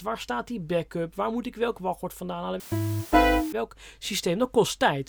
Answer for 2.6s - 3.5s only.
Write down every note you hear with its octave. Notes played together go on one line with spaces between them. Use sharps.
G#2 E4
G#1 C4 D#4 A4 B4 E5 F5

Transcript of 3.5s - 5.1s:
Welk systeem? Dat kost tijd.